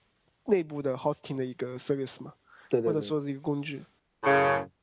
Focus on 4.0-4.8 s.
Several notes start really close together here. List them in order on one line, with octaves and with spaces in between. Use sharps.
A2 C#3 F#2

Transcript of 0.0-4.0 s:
内部的 hosting 的一个 service 嘛，对对，或者说是一个工具。